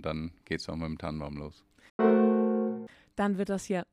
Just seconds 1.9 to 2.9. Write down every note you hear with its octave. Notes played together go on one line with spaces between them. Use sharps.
A3 F#4 A#4 C5 F#5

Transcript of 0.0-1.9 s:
dann geht es auch mit dem Tannenbaum los.